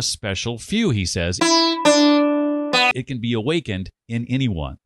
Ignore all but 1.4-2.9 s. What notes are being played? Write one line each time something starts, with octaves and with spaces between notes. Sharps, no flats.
E4
D4
B3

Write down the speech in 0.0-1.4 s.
special few, he says.